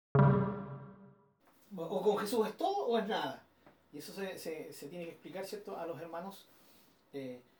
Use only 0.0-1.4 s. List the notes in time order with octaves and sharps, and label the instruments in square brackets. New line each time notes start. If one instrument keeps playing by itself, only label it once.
[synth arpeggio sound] C#3 G3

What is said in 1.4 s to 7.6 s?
O, con Jesús es todo o es nada. Y eso se, se, tiene que explicar, ¿cierto?, a los hermanos eh,